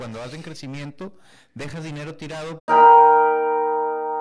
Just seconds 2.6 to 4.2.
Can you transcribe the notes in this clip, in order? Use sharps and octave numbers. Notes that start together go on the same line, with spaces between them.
D#4 A#4 G5 B5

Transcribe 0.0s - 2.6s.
cuando vas en crecimiento, dejas dinero tirado